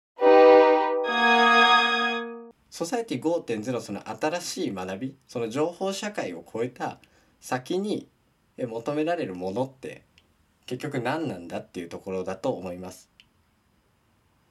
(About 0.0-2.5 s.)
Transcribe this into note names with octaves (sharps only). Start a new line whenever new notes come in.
D#4 G4 B4
A#3 F#5 D#6 G#6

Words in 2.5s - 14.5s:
ソサエティ5.0その新しい学びその情報社会を超えた 先に求められるものって結局何なんだっていうところだと思います。